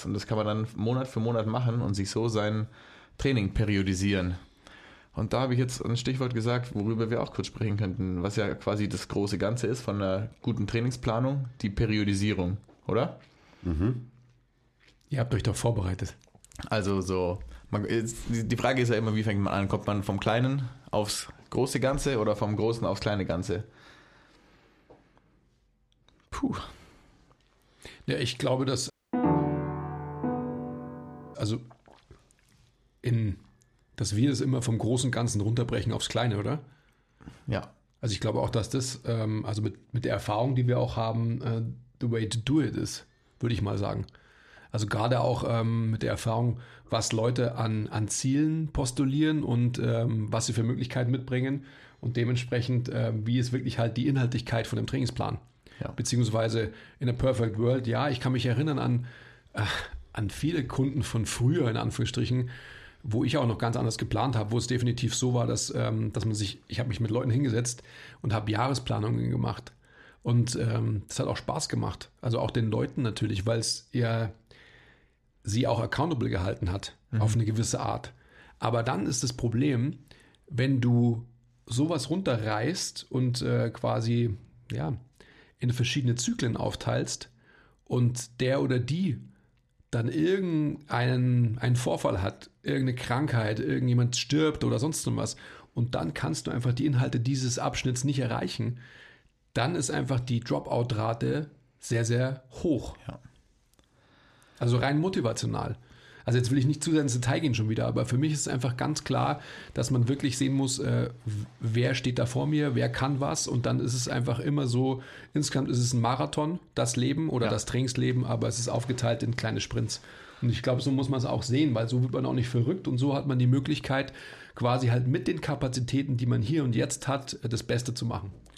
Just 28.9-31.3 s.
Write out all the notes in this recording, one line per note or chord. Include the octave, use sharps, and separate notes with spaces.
B3
E2 D3 F#3 D4
B3